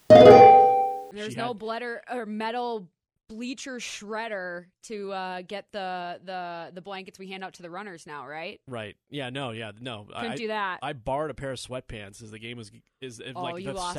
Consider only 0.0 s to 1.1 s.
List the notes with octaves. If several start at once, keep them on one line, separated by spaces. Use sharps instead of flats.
D#5
F5
B4
G#4
G5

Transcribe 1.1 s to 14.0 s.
There's She no had- bladder or metal bleacher shredder to uh, get the, the the blankets we hand out to the runners now, right? Right. Yeah. No. Yeah. No. Couldn't I, do that. I borrowed a pair of sweatpants as the game was is Oh, like the lost